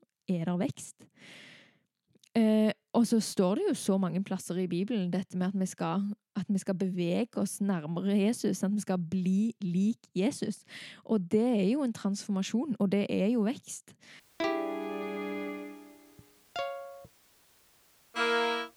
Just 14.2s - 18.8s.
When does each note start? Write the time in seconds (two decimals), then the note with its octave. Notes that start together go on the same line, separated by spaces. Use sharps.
14.40 G3 D4 E4 G4 G#4
16.56 C#5 F5
18.16 A#3 E4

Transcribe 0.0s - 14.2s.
er det vekst? Eh, og så står det jo så mange plasser i Bibelen dette med at vi skal at vi skal bevege oss nærmere Jesus, at vi skal bli lik Jesus. Og det er jo en transformasjon, og det er jo vekst.